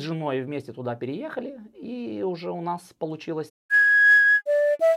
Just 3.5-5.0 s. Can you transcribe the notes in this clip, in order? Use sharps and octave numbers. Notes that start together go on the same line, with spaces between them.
G#6
D5
E5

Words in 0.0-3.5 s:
с женой вместе туда переехали, и уже у нас получилось